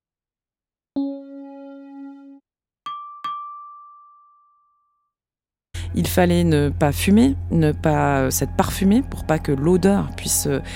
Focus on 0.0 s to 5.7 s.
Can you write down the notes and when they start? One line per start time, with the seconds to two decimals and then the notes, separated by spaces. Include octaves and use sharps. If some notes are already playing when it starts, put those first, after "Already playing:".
0.96 C#4
2.86 D6
3.24 D6